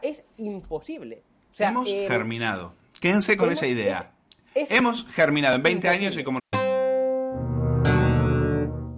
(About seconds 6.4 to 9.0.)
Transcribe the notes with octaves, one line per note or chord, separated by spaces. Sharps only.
C4 C5
D#2 B2 D#3
D3 F#3